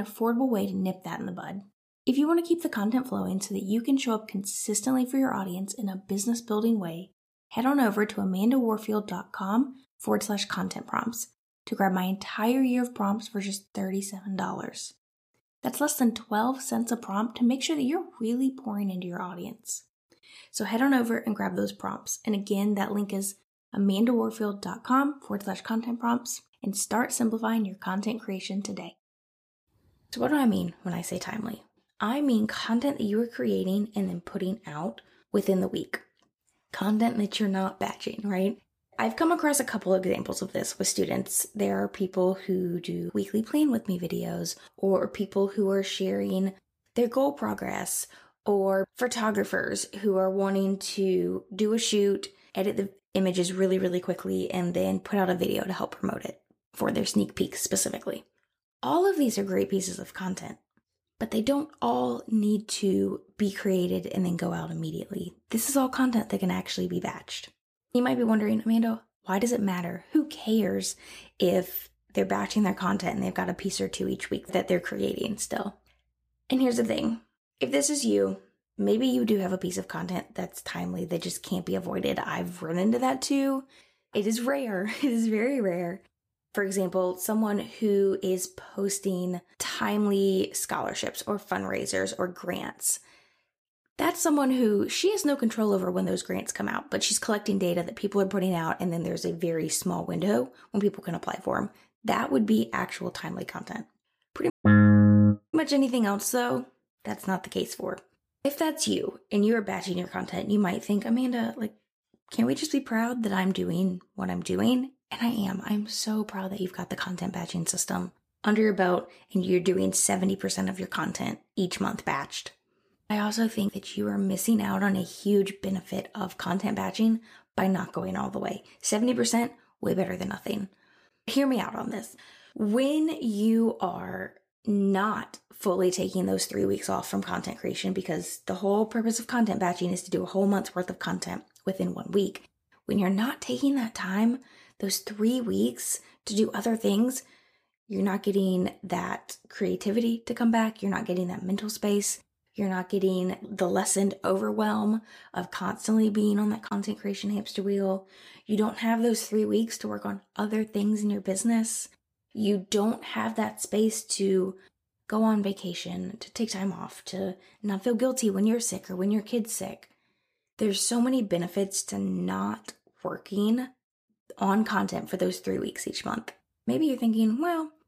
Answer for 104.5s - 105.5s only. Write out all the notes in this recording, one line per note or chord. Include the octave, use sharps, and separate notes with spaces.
G#2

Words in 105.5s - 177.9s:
much anything else, though, that's not the case for. If that's you and you're batching your content, you might think, Amanda, like, can't we just be proud that I'm doing what I'm doing? And I am. I'm so proud that you've got the content batching system under your belt and you're doing 70% of your content each month batched. I also think that you are missing out on a huge benefit of content batching by not going all the way. 70%, way better than nothing. Hear me out on this. When you are not fully taking those three weeks off from content creation, because the whole purpose of content batching is to do a whole month's worth of content within one week. When you're not taking that time, those three weeks to do other things, you're not getting that creativity to come back. You're not getting that mental space. You're not getting the lessened overwhelm of constantly being on that content creation hamster wheel. You don't have those three weeks to work on other things in your business. You don't have that space to go on vacation, to take time off, to not feel guilty when you're sick or when your kid's sick. There's so many benefits to not working on content for those three weeks each month. Maybe you're thinking, well,